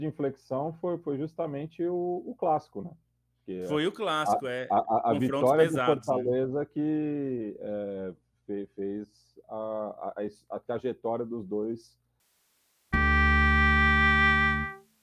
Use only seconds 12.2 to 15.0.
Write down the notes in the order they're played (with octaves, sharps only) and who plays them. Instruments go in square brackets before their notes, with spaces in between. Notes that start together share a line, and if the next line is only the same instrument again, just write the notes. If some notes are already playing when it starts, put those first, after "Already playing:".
[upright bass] D2 [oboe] G4